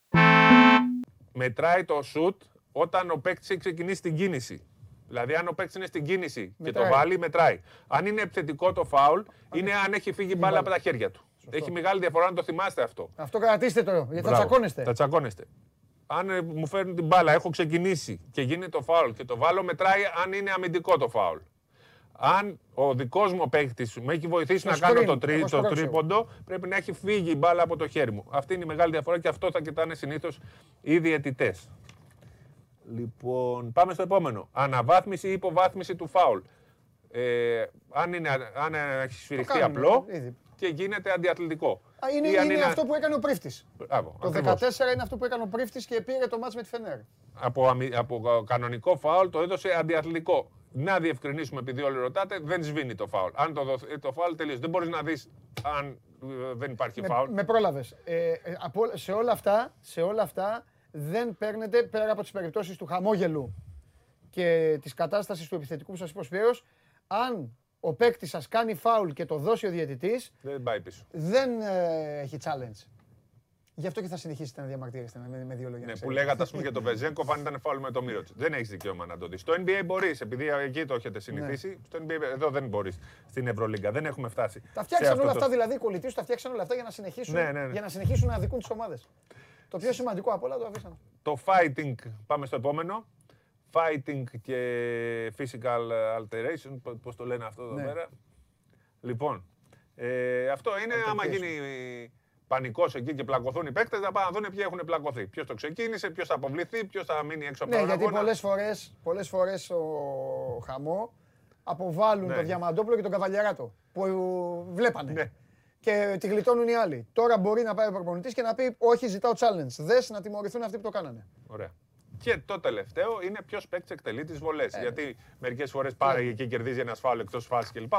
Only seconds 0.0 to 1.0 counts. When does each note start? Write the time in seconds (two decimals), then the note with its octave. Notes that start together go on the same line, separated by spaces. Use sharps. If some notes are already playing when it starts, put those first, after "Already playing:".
0.14 E3 A3 C4 A4
0.50 B3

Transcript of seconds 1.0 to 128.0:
μετράει το σουτ όταν ο παίκτης έχει ξεκινήσει την κίνηση. Δηλαδή, αν ο παίκτης είναι στην κίνηση και Μετράει. το βάλει, μετράει. Αν είναι επιθετικό το φάουλ, είναι αν έχει φύγει μπάλα από τα χέρια του. Έχει μεγάλη διαφορά να το θυμάστε αυτό. Αυτό κρατήστε το, γιατί θα Μπράβο. τσακώνεστε. Θα τσακώνεστε. Αν ε, μου φέρνουν την μπάλα, έχω ξεκινήσει και γίνει το φάουλ και το βάλω, μετράει αν είναι αμυντικό το φάουλ. Αν ο δικός μου παίκτης με έχει βοηθήσει Στο να κάνω screen, το, τρί, εγώ το σπρώξω. τρίποντο, πρέπει να έχει φύγει η μπάλα από το χέρι μου. Αυτή είναι η μεγάλη διαφορά και αυτό θα κοιτάνε συνήθως οι διαιτητές. Λοιπόν, πάμε στο επόμενο. Αναβάθμιση ή υποβάθμιση του φάουλ. Ε, αν, είναι, αν έχει σφυριχτεί κάνουμε, απλό ήδη. Και γίνεται αντιαθλητικό. Α, είναι, Ή αν είναι αυτό που έκανε ο Πρίφτης. Μπράβο, Το 14 ακριβώς. είναι αυτό που έκανε ο Πρίφτης και πήρε το μάτς με τη Φενέρ. από, αμυ- από κανονικό φάουλ το έδωσε αντιαθλητικό. Να διευκρινίσουμε, επειδή όλοι ρωτάτε, δεν σβήνει το φάουλ. Αν το, δοθ- το φάουλ τελείωσε, δεν μπορείς να δεις αν ε, δεν υπάρχει Με, φάουλ. με πρόλαβες. Ε, ε, από- σε, όλα αυτά, σε όλα αυτά δεν παίρνετε πέρα από τις περιπτώσεις του χαμόγελου και της κατάστασης του επιθετικού που σας είπε ο Σπύρος, αν ο παίκτη σας κάνει φάουλ και το δώσει ο διαιτητής, Δεν πάει πίσω. δεν ε, έχει challenge. Γι' αυτό και θα συνεχίσετε να διαμαρτύρεστε με, με δύο λόγια. Ναι, να που ξέρετε. λέγατε, ας πούμε, για τον Βεζέγκοφ, αν ήταν φάουλ με το Μύρωτ. Δεν έχεις δικαίωμα να το δεις. Στο NBA μπορείς, επειδή εκεί το έχετε συνηθίσει. Ναι. Στο NBA εδώ δεν μπορείς. Στην Ευρωλίγκα δεν έχουμε φτάσει. Τα σε φτιάξαν αυτό όλα το- αυτά δηλαδή οι κολλητοί σου, τα φτιάξαν όλα αυτά για να συνεχίσουν, Ναι, ναι, ναι. Για να, συνεχίσουν να αδικούν τις ομάδες. Το πιο σημαντικό από όλα το αφήσαν. Το fighting, πάμε στο επόμενο. Fighting και physical alteration, πο- πώς το λένε αυτό εδώ Ναι. πέρα. Λοιπόν, ε, αυτό είναι άμα Altercation. γίνει πανικός εκεί και πλακωθούν οι παίκτες, να πάνε να δουν ποιοι έχουν πλακωθεί. Ποιος το ξεκίνησε, ποιος θα αποβληθεί, ποιος θα μείνει έξω από Ναι, τον γιατί αγώνα. πολλές φορές, πολλές φορές ο Χαμό αποβάλλουν Ναι. τον Διαμαντόπουλο και τον Καβαλιαράτο που βλέπανε. Ναι. Και τη γλιτώνουν οι άλλοι. Τώρα μπορεί να πάει ο προπονητής και να πει όχι ζητάω challenge. Δες να τιμωρηθούν αυτοί που το κάνανε. Ωραία. Και το τελευταίο είναι ποιος παίκτης εκτελεί τις βολές. Ε. Γιατί μερικές φορές πάρει και κερδίζει ένα φάουλ εκτός φάσης κλπ.